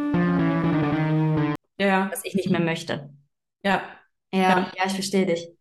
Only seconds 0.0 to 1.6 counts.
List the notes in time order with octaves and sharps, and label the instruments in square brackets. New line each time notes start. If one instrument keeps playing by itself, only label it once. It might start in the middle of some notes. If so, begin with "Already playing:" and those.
Already playing: [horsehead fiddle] D4
[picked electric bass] F3
[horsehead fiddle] C#4
[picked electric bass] E3
[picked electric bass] E3 [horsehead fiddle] D4
[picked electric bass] D#3
D3
D#3
[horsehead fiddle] D#4
[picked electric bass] D3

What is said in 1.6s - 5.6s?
Ja. Was ich nicht mehr möchte. Ja. Ja, ja, ja ich verstehe dich.